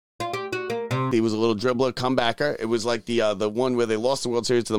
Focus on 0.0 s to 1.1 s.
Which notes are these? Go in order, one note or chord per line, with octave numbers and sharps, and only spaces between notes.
F4
G4
F#4
A#3
C3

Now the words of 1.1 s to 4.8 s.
He was a little dribbler, comebacker. It was like the uh, the one where they lost the World Series to the